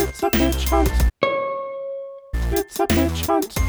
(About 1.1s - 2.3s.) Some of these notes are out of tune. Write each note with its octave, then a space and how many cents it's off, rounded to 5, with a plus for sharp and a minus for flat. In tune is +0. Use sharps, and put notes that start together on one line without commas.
C#5 -20